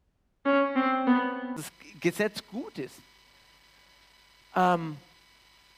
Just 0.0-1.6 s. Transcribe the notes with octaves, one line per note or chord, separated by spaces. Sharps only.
C#4
C4
B3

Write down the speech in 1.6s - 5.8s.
das Gesetz gut ist. Ähm,